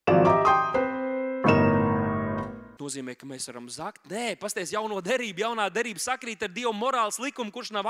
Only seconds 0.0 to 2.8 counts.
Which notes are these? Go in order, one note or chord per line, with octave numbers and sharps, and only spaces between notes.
G#1 F3 F#3 D5 E7
G4 D#5 E5 A#5 D6
G5 C6 D#6
C4 B4 C5
G1 A2 D#4 A#4 E7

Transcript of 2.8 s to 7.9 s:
nozīmē, ka mēs varam zakt? Nē, pasties, jauno derību, jaunā derība sakrīt ar Dieva morāles likumu, kurš nav